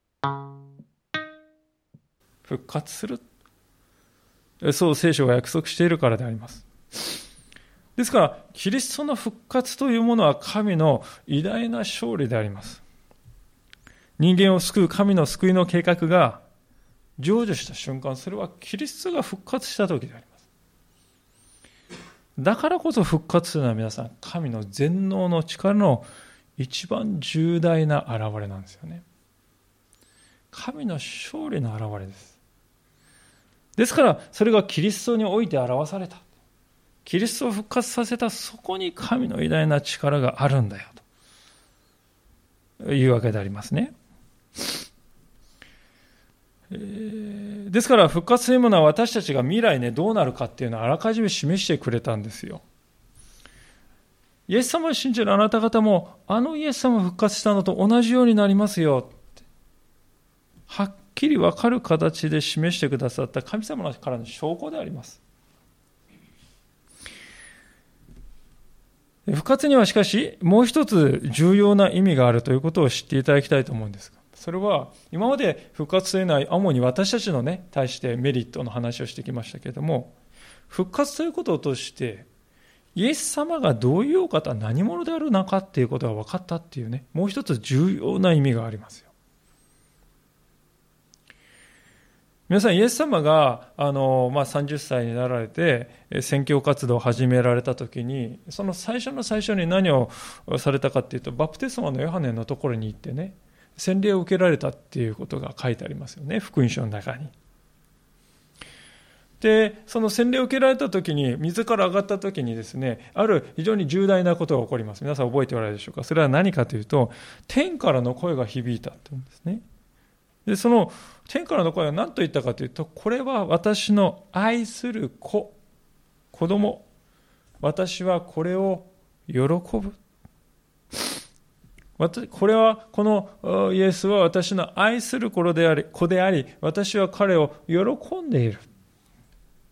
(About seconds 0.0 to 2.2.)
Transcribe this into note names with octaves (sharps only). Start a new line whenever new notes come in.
C#3
D#4